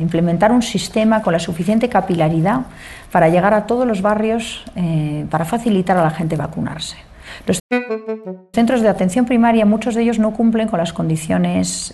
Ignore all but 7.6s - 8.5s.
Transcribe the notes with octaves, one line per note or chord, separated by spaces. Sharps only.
B3
A3
A3
F#3